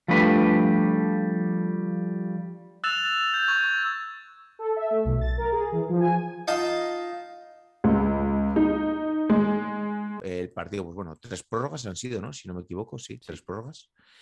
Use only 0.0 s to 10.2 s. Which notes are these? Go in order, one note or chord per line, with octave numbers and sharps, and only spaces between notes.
F3 G3 A3 D4 B4
E6 F#6 A6 E7 F7
G6
C#6 G#6
A4
E5
A3
B1
A6
A#4
G#4
E3
F3
G#5
D#4 F4 D#5 A5 D#6
C#2
D#4
G#3